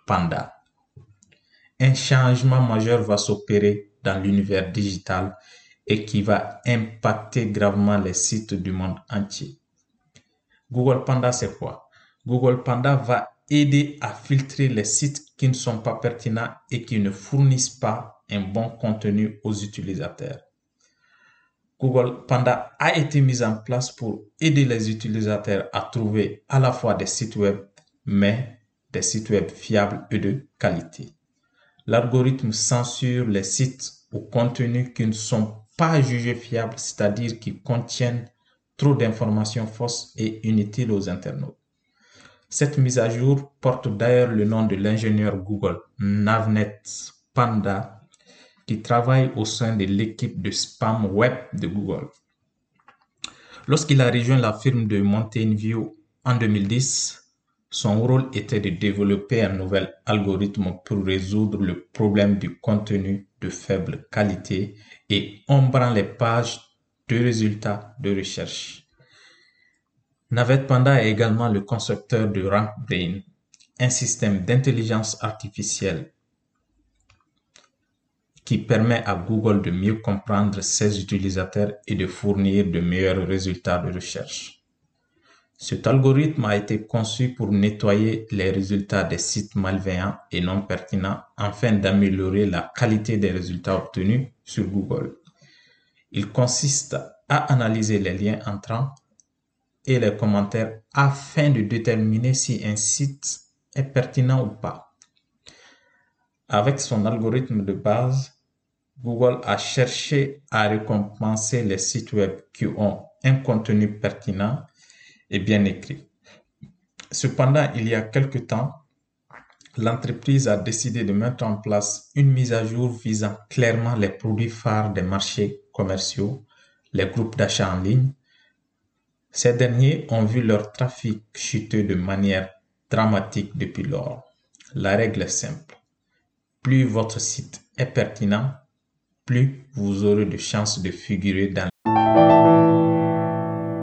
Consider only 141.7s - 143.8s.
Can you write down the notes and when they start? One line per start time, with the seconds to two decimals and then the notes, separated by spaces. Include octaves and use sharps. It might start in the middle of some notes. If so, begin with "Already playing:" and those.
141.85 A2 A5
141.96 G5
142.06 E5
142.14 E3 D5 G5
142.29 E5 A5
142.45 E3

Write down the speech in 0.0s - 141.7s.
Panda. Un changement majeur va s'opérer dans l'univers digital et qui va impacter gravement les sites du monde entier. Google Panda, c'est quoi? Google Panda va aider à filtrer les sites qui ne sont pas pertinents et qui ne fournissent pas un bon contenu aux utilisateurs. Google Panda a été mis en place pour aider les utilisateurs à trouver à la fois des sites web, mais des sites web fiables et de qualité. l'algorithme censure les sites ou contenus qui ne sont pas jugés fiables, c'est-à-dire qui contiennent trop d'informations fausses et inutiles aux internautes. Cette mise à jour porte d'ailleurs le nom de l'ingénieur Google, Navnet Panda, qui travaille au sein de l'équipe de spam web de Google. Lorsqu'il a rejoint la firme de Mountain View en 2010, son rôle était de développer un nouvel algorithme pour résoudre le problème du contenu de faible qualité et ombrant les pages de résultats de recherche. Navet Panda est également le concepteur de RankBrain, un système d'intelligence artificielle qui permet à Google de mieux comprendre ses utilisateurs et de fournir de meilleurs résultats de recherche. Cet algorithme a été conçu pour nettoyer les résultats des sites malveillants et non pertinents afin d'améliorer la qualité des résultats obtenus sur Google. Il consiste à analyser les liens entrants et les commentaires afin de déterminer si un site est pertinent ou pas. Avec son algorithme de base, Google a cherché à récompenser les sites web qui ont un contenu pertinent et bien écrit. Cependant, il y a quelque temps, l'entreprise a décidé de mettre en place une mise à jour visant clairement les produits phares des marchés commerciaux, les groupes d'achat en ligne. Ces derniers ont vu leur trafic chuter de manière dramatique depuis lors. La règle est simple. Plus votre site est pertinent, plus vous aurez de chances de figurer dans